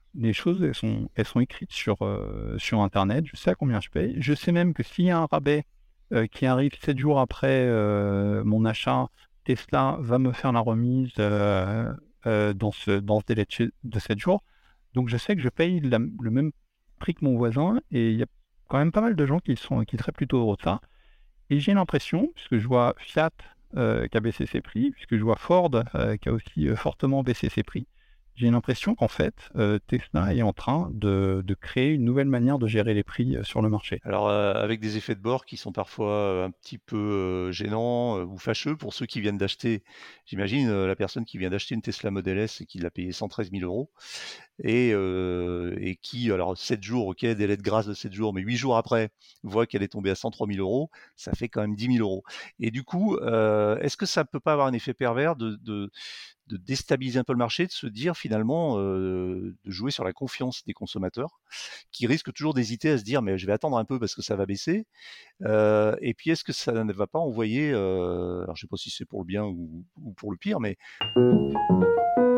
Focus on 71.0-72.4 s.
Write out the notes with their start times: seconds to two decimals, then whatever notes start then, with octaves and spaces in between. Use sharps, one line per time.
71.01 F7
71.16 B2
71.32 C#2
71.55 G#5
71.70 F#2
71.81 A#4
71.97 F5
72.17 B3